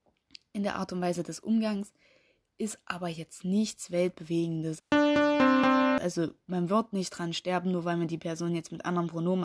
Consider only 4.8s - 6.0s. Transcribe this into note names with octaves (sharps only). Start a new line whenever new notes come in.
D4
D4
C4
C4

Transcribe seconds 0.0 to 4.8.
in der Art und Weise des Umgangs, ist aber jetzt nichts Weltbewegendes.